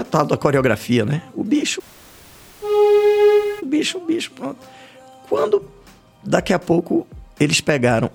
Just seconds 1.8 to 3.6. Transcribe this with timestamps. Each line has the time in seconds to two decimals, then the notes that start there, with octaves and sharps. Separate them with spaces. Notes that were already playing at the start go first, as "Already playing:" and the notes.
2.61 G#4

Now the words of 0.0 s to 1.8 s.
tal da coreografia, né? O bicho,